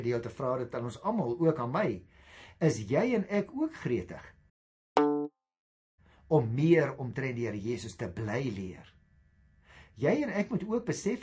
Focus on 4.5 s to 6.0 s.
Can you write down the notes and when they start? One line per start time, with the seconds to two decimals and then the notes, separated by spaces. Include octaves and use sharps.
4.97 D3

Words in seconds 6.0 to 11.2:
om meer omtrent die Here Jesus te bly leer? Jy en ek moet ook besef,